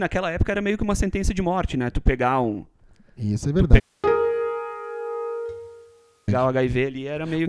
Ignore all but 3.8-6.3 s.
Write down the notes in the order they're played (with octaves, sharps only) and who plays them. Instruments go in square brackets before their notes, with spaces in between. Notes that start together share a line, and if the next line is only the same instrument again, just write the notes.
[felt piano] G#4 A#4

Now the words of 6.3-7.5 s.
pegar o HIV ali era meio